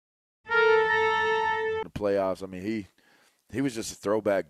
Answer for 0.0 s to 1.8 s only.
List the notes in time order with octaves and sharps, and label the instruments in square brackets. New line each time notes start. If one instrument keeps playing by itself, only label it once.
[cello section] A4 [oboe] A#4
[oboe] A#5